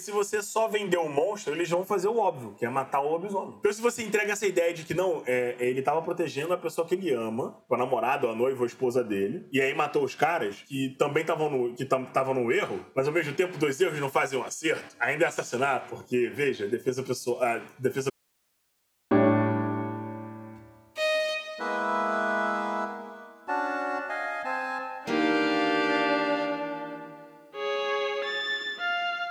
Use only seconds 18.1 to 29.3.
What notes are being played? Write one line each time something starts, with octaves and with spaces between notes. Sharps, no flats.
A2 G3 D4 C#5
D#5
G#3 A#3 B3 E4 B4 E5
C#4 D4 F#4 A5
D#5 F5 G#5
C4 G#5 A5
D#3 E3 A#3 D4 G4 F5
G#4 C#5
A6
F5